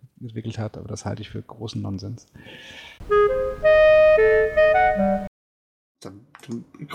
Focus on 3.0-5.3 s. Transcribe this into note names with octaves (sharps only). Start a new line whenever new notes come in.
G#4
C5
D#5
A4
D#5
F#5
G3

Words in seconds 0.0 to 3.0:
entwickelt hat, aber das halte ich für großen Nonsens.